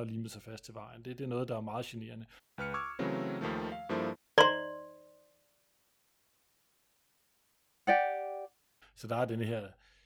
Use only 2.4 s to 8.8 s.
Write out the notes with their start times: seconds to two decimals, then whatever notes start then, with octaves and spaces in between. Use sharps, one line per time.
2.58 C#2 B4 F6 C#7
2.74 C#6 D6 E6 F6 G#6
2.99 C#3 E3 F#3 A3 C4
3.41 D#2 D#3 F3 A3
3.72 F5
3.89 G2 F3 A#3 E4 A4 C5
4.38 D#4 C5 D5 C6
7.87 G4 D5 F#5